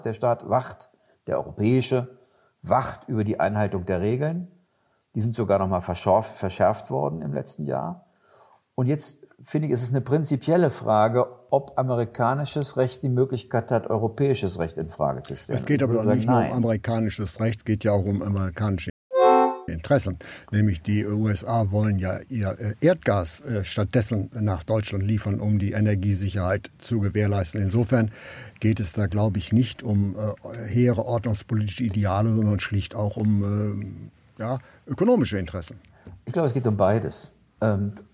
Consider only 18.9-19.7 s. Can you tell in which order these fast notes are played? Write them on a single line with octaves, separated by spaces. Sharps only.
C5 F#4 A4 C4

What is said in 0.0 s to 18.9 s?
Der Staat wacht, der europäische, wacht über die Einhaltung der Regeln. Die sind sogar nochmal verschärft worden im letzten Jahr. Und jetzt finde ich, ist es eine prinzipielle Frage, ob amerikanisches Recht die Möglichkeit hat, europäisches Recht in Frage zu stellen. Es geht aber sagen, nicht nur um amerikanisches Recht, es geht ja auch um amerikanische